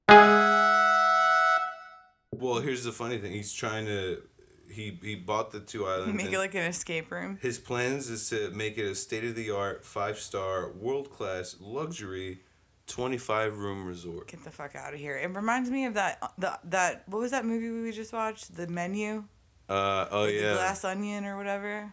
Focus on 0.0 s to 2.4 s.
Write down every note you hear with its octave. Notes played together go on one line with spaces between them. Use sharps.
G#3 G#4 E5 F#5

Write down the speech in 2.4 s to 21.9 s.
well, here's the funny thing. He's trying to, he he bought the two islands. Make it like an escape room. his plans is to make it a state of the art, five star, world class, luxury, twenty five room resort. Get the fuck out of here. It reminds me of that the that what was that movie we just watched? The menu? Uh oh The yeah. glass onion or whatever.